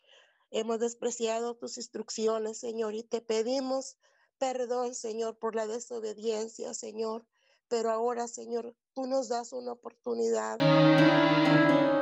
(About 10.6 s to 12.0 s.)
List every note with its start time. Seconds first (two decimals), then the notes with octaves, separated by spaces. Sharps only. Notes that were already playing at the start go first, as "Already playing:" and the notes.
Already playing: D#3 C#4 D#4
10.98 D4 E4
11.45 D4 E4
11.69 C#4 D#4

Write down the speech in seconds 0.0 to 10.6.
hemos despreciado tus instrucciones, Señor, y te pedimos perdón, Señor, por la desobediencia, Señor. Pero ahora, Señor, tú nos das una oportunidad.